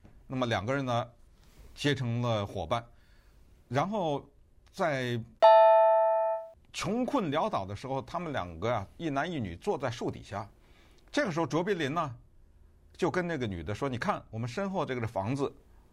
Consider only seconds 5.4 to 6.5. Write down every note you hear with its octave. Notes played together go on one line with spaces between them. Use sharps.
E5 A5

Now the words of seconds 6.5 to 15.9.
穷困潦倒的时候，他们两个啊一男一女坐在树底下，这个时候卓别林呢就跟那个女的说：“你看，我们身后这个房子，